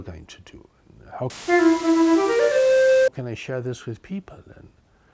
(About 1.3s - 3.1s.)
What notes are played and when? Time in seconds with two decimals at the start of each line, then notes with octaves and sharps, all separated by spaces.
1.48 F4
1.59 E4
1.83 E4
1.94 E4
2.05 E4
2.16 G4
2.28 A#4
2.39 D5
2.52 C5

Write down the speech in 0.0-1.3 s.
going to do? How